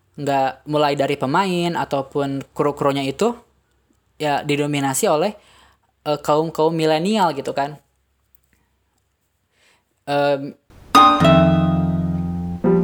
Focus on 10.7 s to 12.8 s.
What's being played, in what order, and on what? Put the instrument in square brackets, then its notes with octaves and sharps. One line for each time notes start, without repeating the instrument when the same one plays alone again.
[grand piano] D4 G5 C6 [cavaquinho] D#6
[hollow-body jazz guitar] F2 E5 [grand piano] D#3
[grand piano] F3 G3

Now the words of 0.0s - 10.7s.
nggak mulai dari pemain ataupun kru-krunya itu ya didominasi oleh kaum kaum milenial gitu kan. Em,